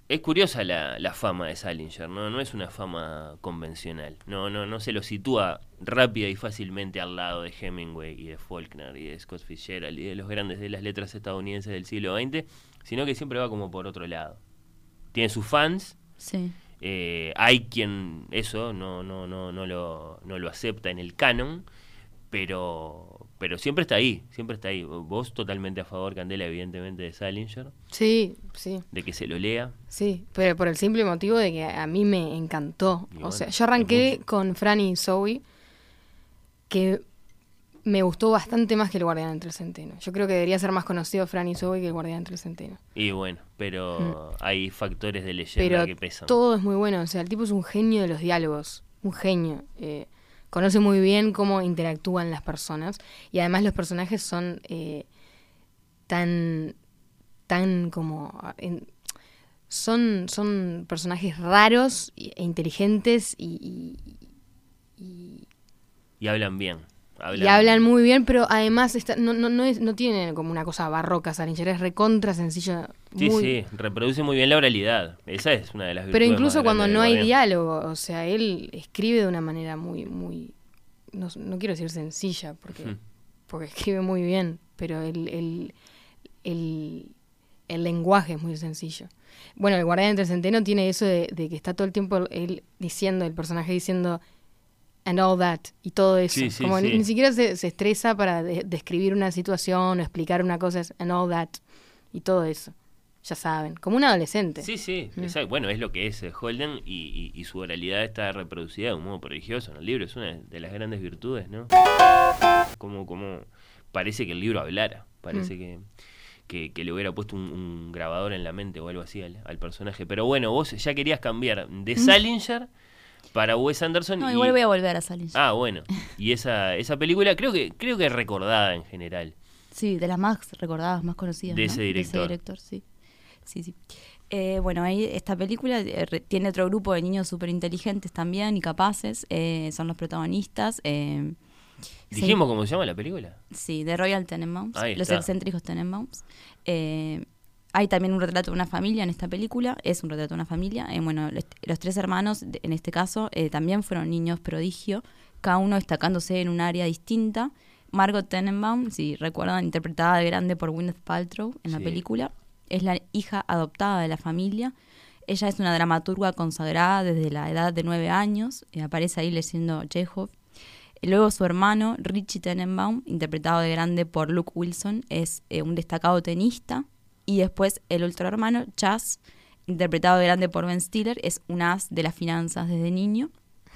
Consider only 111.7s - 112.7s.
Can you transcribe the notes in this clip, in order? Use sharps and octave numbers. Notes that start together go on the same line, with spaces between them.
F#4 A5
G#4 B4 D5
F4 C5 C#5 F#5
F4 A4 G5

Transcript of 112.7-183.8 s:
Como, como parece que el libro hablara, parece Mm. que, que, que le hubiera puesto un, un grabador en la mente o algo así al, al personaje. Pero bueno, vos ya querías cambiar de Salinger para Wes Anderson. No, y- igual voy a volver a salir. Ah, bueno. Y esa, esa película creo que, creo que es recordada en general. Sí, de las más recordadas, más conocidas. De ¿no? ese director. sí. Sí, sí. Eh, bueno, ahí esta película eh, tiene otro grupo de niños súper inteligentes también y capaces. eh, son los protagonistas. sí. ¿Dijimos cómo se llama la película? Sí, de Royal Tenenbaums, los excéntricos Tenenbaums. Eh, hay también un retrato de una familia en esta película, es un retrato de una familia. Eh, bueno, los, los tres hermanos, en este caso, eh, también fueron niños prodigio, cada uno destacándose en un área distinta. Margot Tenenbaum, si recuerdan, interpretada de grande por Gwyneth Paltrow en la película, es la hija adoptada de la familia. Ella es una dramaturga consagrada desde la edad de nueve años, eh, aparece ahí leyendo Chekhov. Luego su hermano, Richie Tenenbaum, interpretado de grande por Luke Wilson, es eh, un destacado tenista. Y después el otro hermano, Chas, interpretado de grande por Ben Stiller, es un as de las finanzas desde niño.